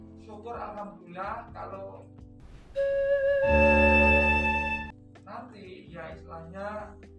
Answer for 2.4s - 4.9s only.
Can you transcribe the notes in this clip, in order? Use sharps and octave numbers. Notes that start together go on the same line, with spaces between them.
C#5
D2 A5 E7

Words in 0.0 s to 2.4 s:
syukur Alhamdulillah kalau